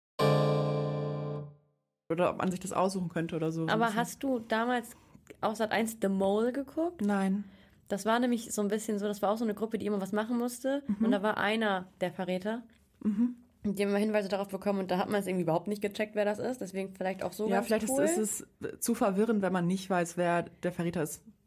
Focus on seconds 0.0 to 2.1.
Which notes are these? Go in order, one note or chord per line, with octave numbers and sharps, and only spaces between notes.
F2 D3 G#3 D5